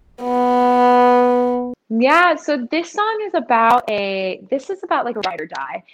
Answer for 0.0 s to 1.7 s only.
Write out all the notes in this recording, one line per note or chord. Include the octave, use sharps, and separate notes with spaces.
B3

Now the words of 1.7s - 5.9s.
Yeah, so this song is about a this is about like a ride or die.